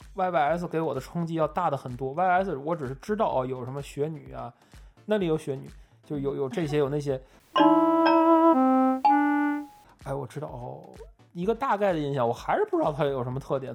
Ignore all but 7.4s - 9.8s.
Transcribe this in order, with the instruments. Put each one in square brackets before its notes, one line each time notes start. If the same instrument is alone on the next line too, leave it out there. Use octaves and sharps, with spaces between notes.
[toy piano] D#4 D5 C6 [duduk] E4
[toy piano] D5 A#5
[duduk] C4
[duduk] D4 [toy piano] G#5